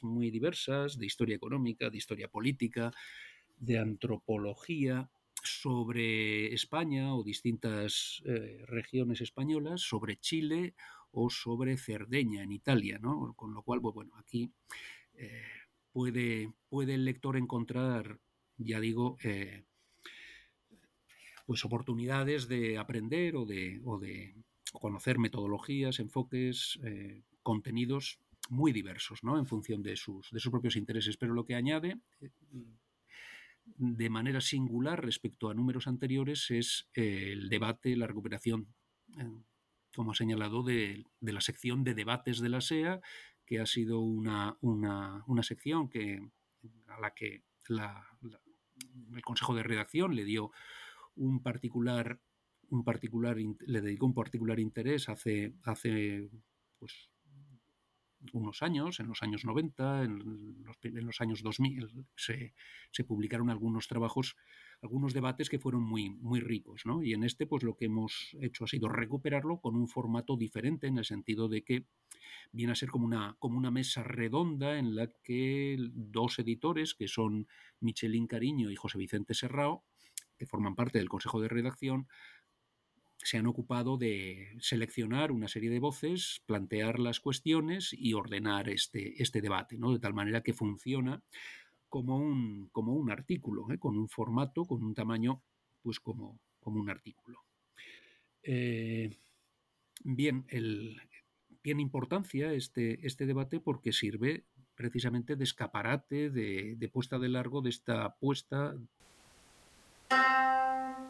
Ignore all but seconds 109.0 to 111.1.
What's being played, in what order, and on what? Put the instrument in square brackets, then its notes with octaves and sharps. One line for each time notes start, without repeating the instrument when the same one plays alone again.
[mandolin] C4 C5 E6 G6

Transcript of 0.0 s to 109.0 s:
muy diversas de historia económica, de historia política, de antropología, sobre España o distintas eh, regiones españolas, sobre Chile o sobre Cerdeña en Italia, ¿no? Con lo cual, pues bueno, aquí eh, puede, puede, el lector encontrar, ya digo, eh, pues oportunidades de aprender o de, o de conocer metodologías, enfoques, contenidos muy diversos, ¿no? En función de sus, de sus propios intereses. Pero lo que añade de manera singular respecto a números anteriores es eh, el debate, la recuperación, eh, como ha señalado, de, la sección de debates de la SEA, que ha sido una, una, sección que, a la que el Consejo de Redacción le dio un particular, un particular le dedicó un particular interés hace, hace pues, unos años, en los años 90, en los, en los años 2000, se, se, publicaron algunos trabajos, algunos debates que fueron muy, muy ricos. ¿no? Y en este, pues lo que hemos hecho ha sido recuperarlo con un formato diferente, en el sentido de que viene a ser como una, como una mesa redonda en la que dos editores, que son Michelín Cariño y José Vicente Serrao, que forman parte del Consejo de Redacción, se han ocupado de seleccionar una serie de voces, plantear las cuestiones y ordenar este, este debate, ¿no? de tal manera que funciona como un, como un artículo, ¿eh? con un formato, con un tamaño, pues como, como un artículo. Eh, bien, el, tiene importancia este, este debate porque sirve precisamente de escaparate, de, de puesta de largo de esta apuesta